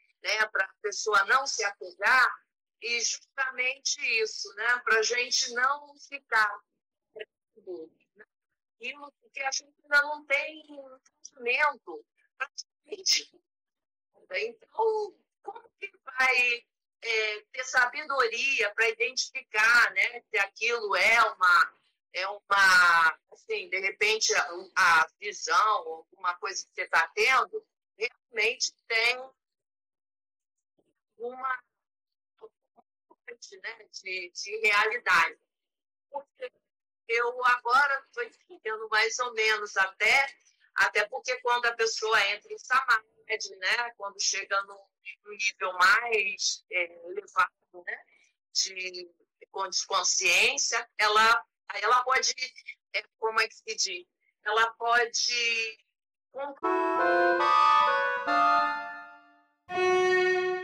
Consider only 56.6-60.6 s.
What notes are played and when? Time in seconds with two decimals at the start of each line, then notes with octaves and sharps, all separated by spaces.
56.63 E4 F#4 A4
56.99 F4 B4 C5
57.40 D5 A5 B5 C#6 D#6
57.87 B4 C#5
58.27 D4 F5 A5 D#6 F6
59.72 F#4